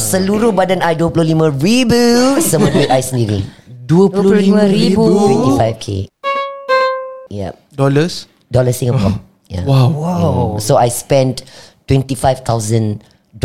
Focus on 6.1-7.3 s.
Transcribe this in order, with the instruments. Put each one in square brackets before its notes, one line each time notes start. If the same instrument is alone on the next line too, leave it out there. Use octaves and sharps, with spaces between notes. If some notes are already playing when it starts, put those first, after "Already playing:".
[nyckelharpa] C#5
C5